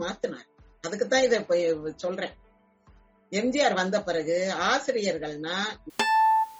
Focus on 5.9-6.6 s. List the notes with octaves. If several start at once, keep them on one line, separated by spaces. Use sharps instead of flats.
A5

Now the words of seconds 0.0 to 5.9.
மாத்தினார். அதுக்குத்தான் இதை இப்ப சொல்றேன். எம்ஜிஆர் வந்த பிறகு ஆசிரியர்கள்னா